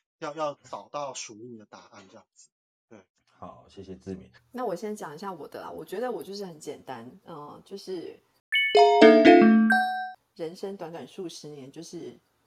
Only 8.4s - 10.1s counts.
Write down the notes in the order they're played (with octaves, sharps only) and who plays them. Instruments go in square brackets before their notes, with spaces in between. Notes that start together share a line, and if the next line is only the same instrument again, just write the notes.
[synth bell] A6 C#7 F#7
G#4 F5 A#5
A#3 D4 D#4 A4 E5
C#4 D#4 F4 A4 F5
A3
F#5 G6